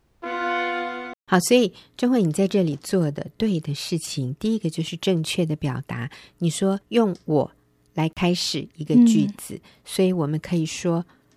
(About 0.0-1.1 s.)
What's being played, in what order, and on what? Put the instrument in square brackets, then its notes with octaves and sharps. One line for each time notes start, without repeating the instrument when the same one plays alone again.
[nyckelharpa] B3 F#5 [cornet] F4